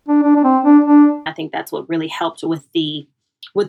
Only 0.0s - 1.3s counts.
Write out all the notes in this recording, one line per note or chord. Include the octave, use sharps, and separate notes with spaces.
D4
D4
D4
C4
D4
D4